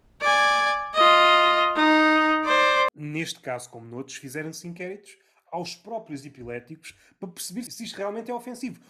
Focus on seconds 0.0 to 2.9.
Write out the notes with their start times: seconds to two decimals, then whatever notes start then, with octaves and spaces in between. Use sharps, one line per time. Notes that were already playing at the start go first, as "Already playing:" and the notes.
0.21 D5 G#5
0.95 F4 D#5
1.76 D#4
2.45 C5 D5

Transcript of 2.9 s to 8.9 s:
Neste caso, como noutros, fizeram-se inquéritos aos próprios epiléticos para perceber se isto realmente é ofensivo.